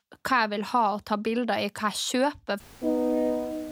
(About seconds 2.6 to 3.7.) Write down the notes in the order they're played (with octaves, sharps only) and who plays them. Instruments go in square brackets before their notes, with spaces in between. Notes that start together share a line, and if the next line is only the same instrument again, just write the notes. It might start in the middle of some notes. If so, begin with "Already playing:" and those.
[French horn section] B3 D#4